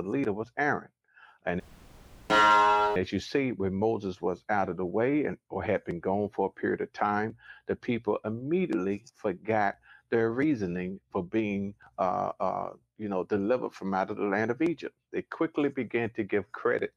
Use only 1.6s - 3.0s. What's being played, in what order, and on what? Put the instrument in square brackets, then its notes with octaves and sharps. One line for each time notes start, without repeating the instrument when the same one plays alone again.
[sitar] G#2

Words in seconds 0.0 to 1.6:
a leader was Aaron. And